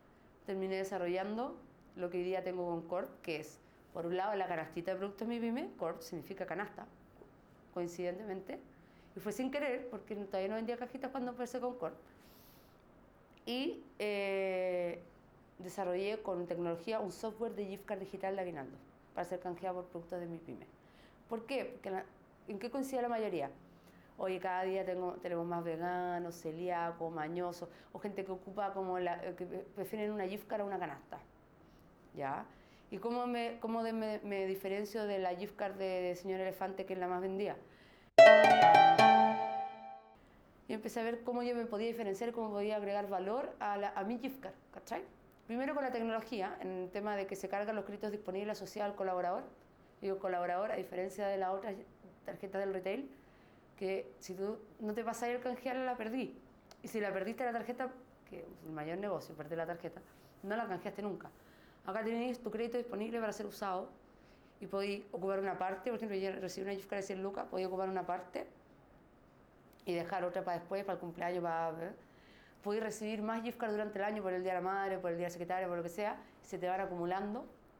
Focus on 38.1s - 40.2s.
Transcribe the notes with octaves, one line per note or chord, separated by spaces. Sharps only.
E5
A3 D#5
G5
F#5
E3
G5
A3 G5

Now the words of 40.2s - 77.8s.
Y empecé a ver cómo yo me podía diferenciar, cómo podía agregar valor a, la, a mi gift card, ¿cachai? Primero con la tecnología, en el tema de que se cargan los créditos disponibles asociados al colaborador. Digo, colaborador, a diferencia de las otras tarjetas del retail, que si tú no te pasas el canjearla, la perdí. Y si la perdiste la tarjeta, que es el mayor negocio, perder la tarjeta, no la canjeaste nunca. Acá tenéis tu crédito disponible para ser usado y podéis ocupar una parte, por ejemplo, yo recibí una gift de 100 lucas, podéis ocupar una parte y dejar otra para después, para el cumpleaños, para... ¿eh? Podéis recibir más gift card durante el año por el Día de la Madre, por el Día del Secretario, por lo que sea, se te van acumulando